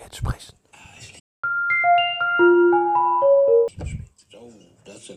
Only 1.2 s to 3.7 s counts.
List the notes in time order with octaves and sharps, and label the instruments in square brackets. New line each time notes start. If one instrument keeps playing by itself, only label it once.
[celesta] F6
C7
F5
F7
F6
F4
G#5
B5
C#5
A#4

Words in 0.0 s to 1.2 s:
jetzt sprechen? Ah, ich